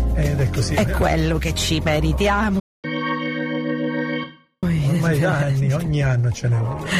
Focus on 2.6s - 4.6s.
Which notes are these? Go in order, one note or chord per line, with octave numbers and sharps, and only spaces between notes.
D#3 B3 C#5 A#5 C#6 G6